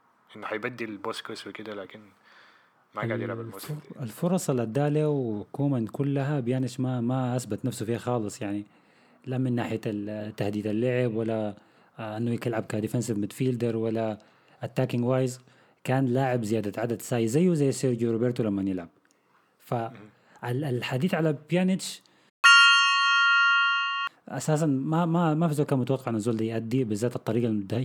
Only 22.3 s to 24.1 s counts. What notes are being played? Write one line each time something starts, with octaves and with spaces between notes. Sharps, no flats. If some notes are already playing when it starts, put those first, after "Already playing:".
C#6 F6 A#6 F7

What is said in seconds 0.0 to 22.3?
إنه حيبدل بوسكيتس وكده لكن ما قاعد يلعب الموسم الف- الفرص اللي اداها له كومان كلها بيانيتش ما ما أثبت نفسه فيها خالص يعني لا من ناحية تهدية اللعب ولا آه، إنه يلعب ك defensive midfielder ولا attacking wise كان لاعب زيادة عدد ساي زيه زي سيرجيو روبرتو لما يلعب. فالحديث على بيانيتش